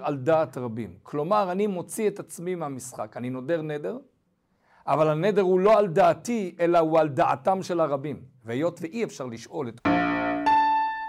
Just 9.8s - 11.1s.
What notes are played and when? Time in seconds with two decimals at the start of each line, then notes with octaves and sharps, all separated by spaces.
9.85 A#1
10.46 A5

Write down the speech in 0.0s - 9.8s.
על דעת רבים. כלומר, אני מוציא את עצמי מהמשחק. אני נודר נדר, אבל הנדר הוא לא על דעתי, אלא הוא על דעתם של הרבים. והיות ואי אפשר לשאול את